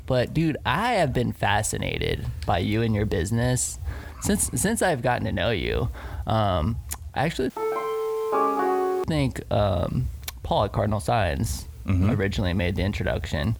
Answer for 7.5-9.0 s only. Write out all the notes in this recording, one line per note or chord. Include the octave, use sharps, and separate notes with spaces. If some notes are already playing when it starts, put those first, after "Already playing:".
A4
G5 C6
G#3 C#4 G4
F#4 G#4